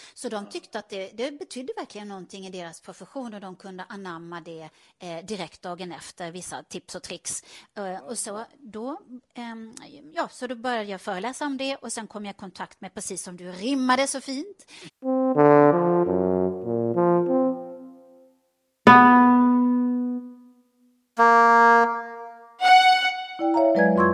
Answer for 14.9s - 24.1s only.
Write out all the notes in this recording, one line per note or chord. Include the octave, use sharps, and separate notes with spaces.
C4
D3
F3
F#2
A#2
F3
C4
B3
A#3
F#5
E4 D5 G5
C#5 E5 F5 A#5
F#3 G#3 B4 D5 G#5 G#6
F2 F4 C6 C#6 E6 G#6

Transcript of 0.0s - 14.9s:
Så de tyckte att det, det betydde verkligen någonting i deras profession och de kunde anamma det eh, direkt dagen efter, vissa tips och tricks. Eh, och så då, eh, ja, så då började jag föreläsa om det och sen kom jag i kontakt med, precis som du rimmade så fint,